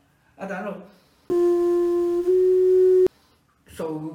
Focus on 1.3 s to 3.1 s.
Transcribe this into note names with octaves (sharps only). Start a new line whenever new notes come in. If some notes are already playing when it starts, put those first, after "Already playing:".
Already playing: F4
F4
F#4